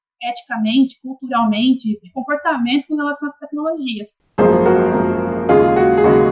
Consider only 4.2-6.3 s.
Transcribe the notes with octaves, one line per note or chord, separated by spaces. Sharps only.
G#1 F#2 F3 A#3 G#4 C5
F#4 A#4
G#1 F#2 F3 A#3
D#2 C#3 G#3 F4 G#4
F#4
G#4
D#2 C#3 G#3 F#4